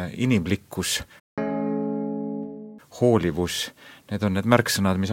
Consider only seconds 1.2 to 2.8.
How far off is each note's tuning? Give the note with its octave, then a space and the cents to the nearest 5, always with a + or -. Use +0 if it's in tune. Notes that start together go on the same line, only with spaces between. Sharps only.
E3 +0 A3 -45 C#4 +0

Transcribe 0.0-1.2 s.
inimlikkus,